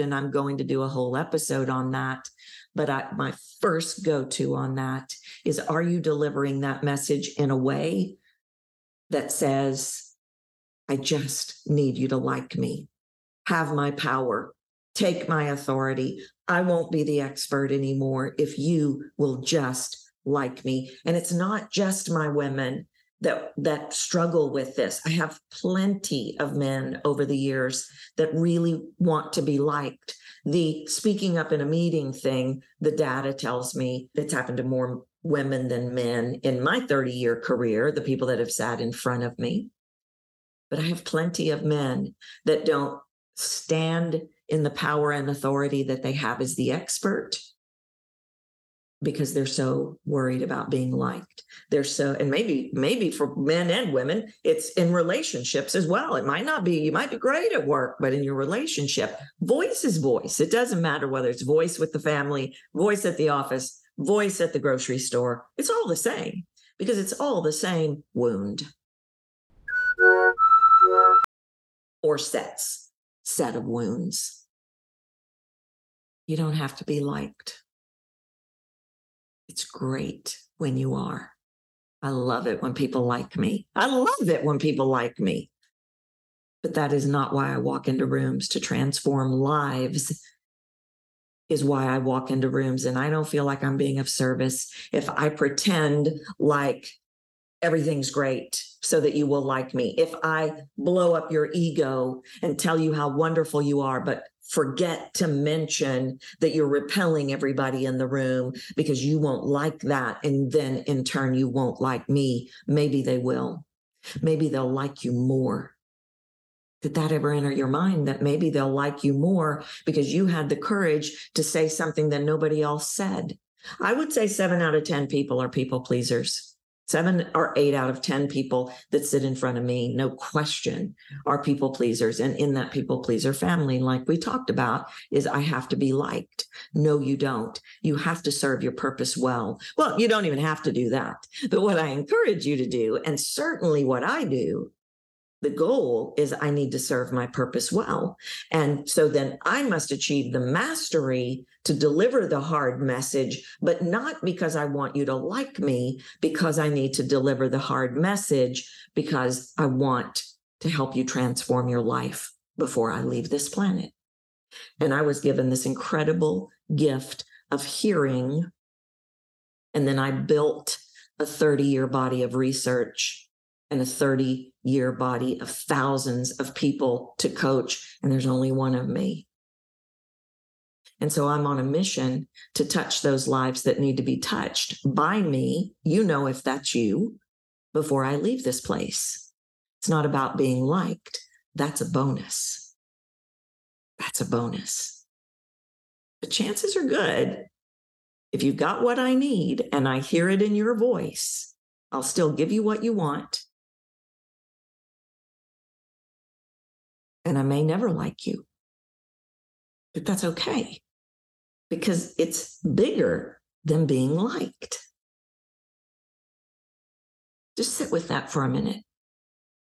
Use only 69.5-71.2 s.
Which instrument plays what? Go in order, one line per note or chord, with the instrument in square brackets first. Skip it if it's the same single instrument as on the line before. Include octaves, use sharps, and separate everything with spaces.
[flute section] G#6
F#6
F#4 A#4 C#5 F#6
E6
F#4 A#4 C#5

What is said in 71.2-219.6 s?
or sets, set of wounds. You don't have to be liked. It's great when you are. I love it when people like me. I love it when people like me. But that is not why I walk into rooms to transform lives, is why I walk into rooms. And I don't feel like I'm being of service if I pretend like everything's great so that you will like me. If I blow up your ego and tell you how wonderful you are, but forget to mention that you're repelling everybody in the room because you won't like that. And then in turn, you won't like me. Maybe they will. Maybe they'll like you more. Did that ever enter your mind that maybe they'll like you more because you had the courage to say something that nobody else said? I would say seven out of 10 people are people pleasers seven or eight out of 10 people that sit in front of me, no question, are people pleasers. And in that people pleaser family, like we talked about, is I have to be liked. No, you don't. You have to serve your purpose well. Well, you don't even have to do that. But what I encourage you to do, and certainly what I do, the goal is I need to serve my purpose well. And so then I must achieve the mastery to deliver the hard message, but not because I want you to like me, because I need to deliver the hard message because I want to help you transform your life before I leave this planet. And I was given this incredible gift of hearing. And then I built a 30 year body of research and a 30 year body of thousands of people to coach. And there's only one of me. And so I'm on a mission to touch those lives that need to be touched by me. You know, if that's you before I leave this place. It's not about being liked. That's a bonus. That's a bonus. The chances are good. If you've got what I need and I hear it in your voice, I'll still give you what you want and I may never like you. But that's okay because it's bigger than being liked. Just sit with that for a minute.